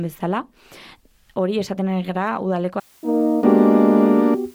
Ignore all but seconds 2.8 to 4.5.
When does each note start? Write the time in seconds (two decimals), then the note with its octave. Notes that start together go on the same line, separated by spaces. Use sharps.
3.04 A#3 D#4
3.43 G#3 A#3 B3 D4 F#4 G4